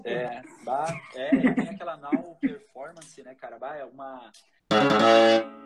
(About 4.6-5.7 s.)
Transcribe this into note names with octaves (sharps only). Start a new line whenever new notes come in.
G#2
C#3
G#2
A2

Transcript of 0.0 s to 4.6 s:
Pô. É, bah, é, tem aquela now performance, né, cara? Bah, é uma